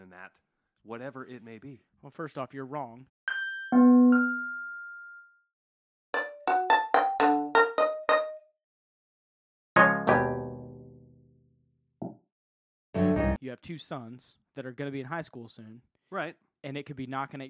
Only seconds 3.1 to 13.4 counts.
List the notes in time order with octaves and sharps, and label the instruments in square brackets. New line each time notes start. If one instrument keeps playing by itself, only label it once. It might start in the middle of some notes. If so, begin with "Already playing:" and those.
[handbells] G6
B3
F6
[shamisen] D5
F#4
A5
G5
D3
A#4
D#5
D#5
[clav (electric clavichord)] C#2 F3 G#3 C#5 D#5
G#1 D#2 B2 G4 G#5
[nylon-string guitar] G2 D3 F#3 [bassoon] A3
[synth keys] C2 G#2 G3 [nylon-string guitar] C#3 E3 [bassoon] D#4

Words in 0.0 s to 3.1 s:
in that, whatever it may be. Well, first off, you're wrong.